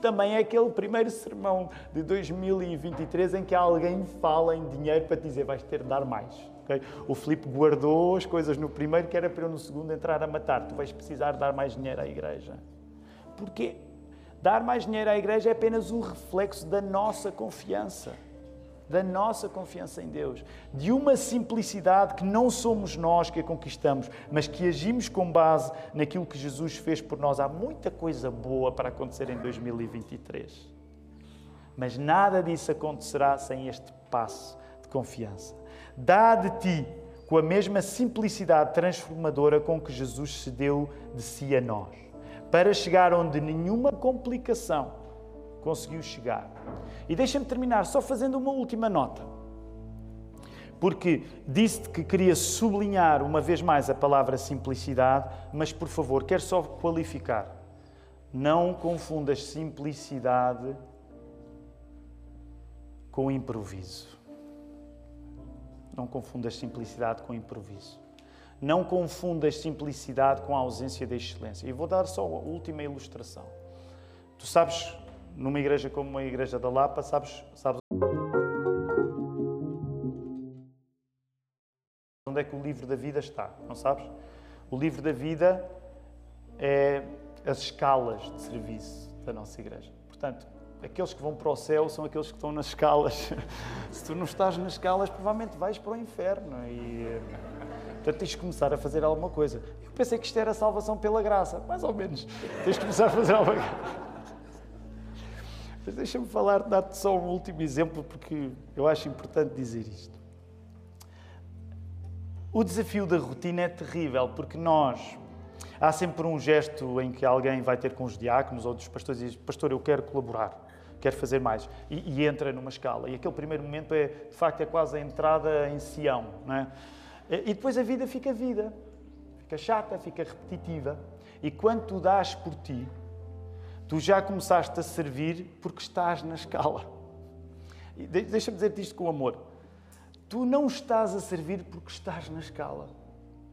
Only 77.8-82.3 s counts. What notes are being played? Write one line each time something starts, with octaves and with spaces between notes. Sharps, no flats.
F#2
G#4 C5
D#3
C#3 F#4 A#4
C#3
F#4 A#4
D#2
A#4
C#3 F4 G#4
C#3
C#3
D#3
C#2
C3